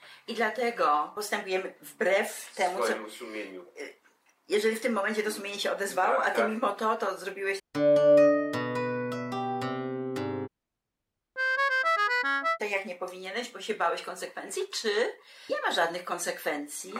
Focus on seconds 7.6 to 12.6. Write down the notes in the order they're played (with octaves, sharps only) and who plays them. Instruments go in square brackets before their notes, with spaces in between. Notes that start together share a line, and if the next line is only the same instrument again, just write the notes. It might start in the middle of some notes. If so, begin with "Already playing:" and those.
[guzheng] D3
D4
D#5
B2
B4
E5
G4
C3
G#2
[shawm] C5
C#5
C5
E5
G#4
B4
C#4
E5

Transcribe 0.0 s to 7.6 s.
i dlatego postępujemy wbrew temu, co, swojemu sumieniu. Jeżeli w tym momencie to sumienie się odezwało, Tak, a ty tak. mimo to to zrobiłeś